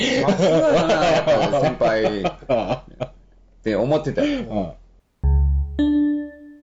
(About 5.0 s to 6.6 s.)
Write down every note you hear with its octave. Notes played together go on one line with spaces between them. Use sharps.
C#2
D4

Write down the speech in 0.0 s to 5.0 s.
さすがだな、やっぱ先輩 って思ってたよ。